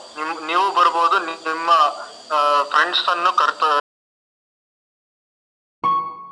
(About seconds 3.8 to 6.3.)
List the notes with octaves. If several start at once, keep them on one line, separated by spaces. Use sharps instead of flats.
C#6